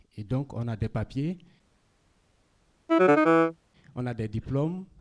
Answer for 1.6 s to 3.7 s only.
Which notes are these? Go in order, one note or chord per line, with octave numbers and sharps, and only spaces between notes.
E4
F#3
D3
D#4
E3